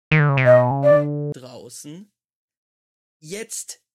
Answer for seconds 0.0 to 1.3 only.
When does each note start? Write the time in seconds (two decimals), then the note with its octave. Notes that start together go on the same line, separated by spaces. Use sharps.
0.11 D#3
0.20 D3
0.29 C#3
0.37 C3
0.45 B2 D#5
0.71 C#3
0.83 D5
0.91 D#3
0.96 D3